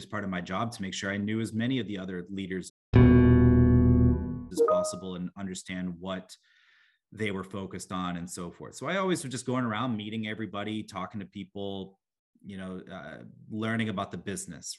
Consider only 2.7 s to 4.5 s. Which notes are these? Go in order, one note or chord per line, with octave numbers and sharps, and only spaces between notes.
D#1 B2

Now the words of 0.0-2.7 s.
as part of my job to make sure i knew as many of the other leaders